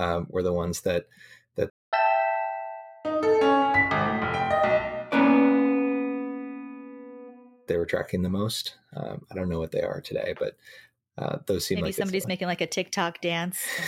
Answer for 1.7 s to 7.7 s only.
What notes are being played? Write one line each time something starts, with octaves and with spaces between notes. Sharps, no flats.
E5 G5 A5 G6 B6 E7
D#4
A4
C#4
C#4
B6
G#1
A2
F1
G5
D#5
B1
A#3 B3 C#4 B4 D5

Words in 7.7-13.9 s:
they were tracking the most. Um, I don't know what they are today, but uh, those seem maybe like somebody's making like a TikTok dance